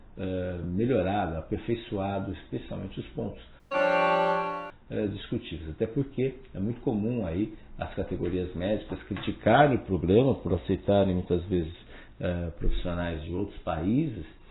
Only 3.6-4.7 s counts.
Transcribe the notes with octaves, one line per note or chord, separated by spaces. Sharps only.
F3 G3 D4 G4 C#5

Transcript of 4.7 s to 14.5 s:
uh, discutidos. Até porque é muito comum aí as categorias médicas criticarem o programa por aceitarem muitas vezes uh, profissionais de outros países,